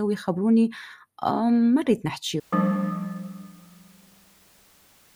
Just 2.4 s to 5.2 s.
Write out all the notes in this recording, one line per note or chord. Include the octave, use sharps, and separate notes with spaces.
F3 G3 A3 D4